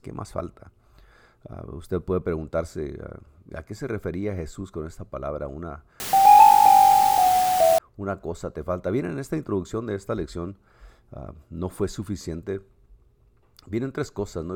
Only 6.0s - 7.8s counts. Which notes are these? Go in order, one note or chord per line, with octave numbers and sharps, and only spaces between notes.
G5
G#5
A5
G5
F#5
E5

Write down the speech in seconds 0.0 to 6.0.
¿Qué más falta? Ah, usted puede preguntarse ah, a qué se refería Jesús con esta palabra, una,